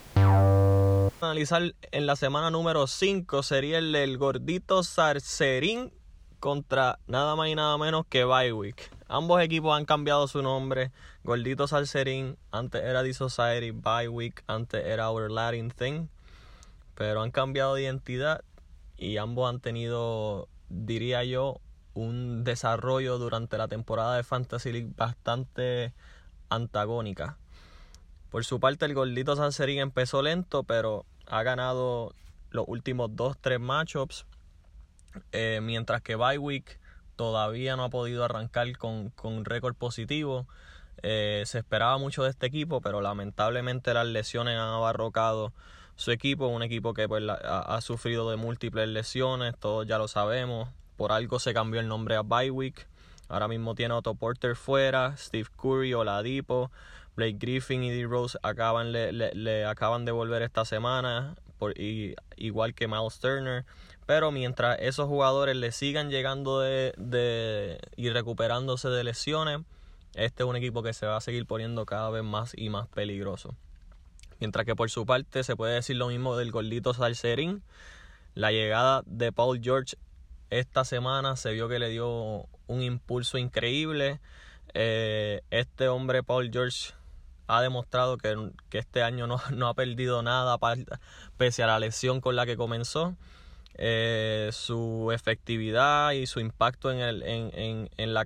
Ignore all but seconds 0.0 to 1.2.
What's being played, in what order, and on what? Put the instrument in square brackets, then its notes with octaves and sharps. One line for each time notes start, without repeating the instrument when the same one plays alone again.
[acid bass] G2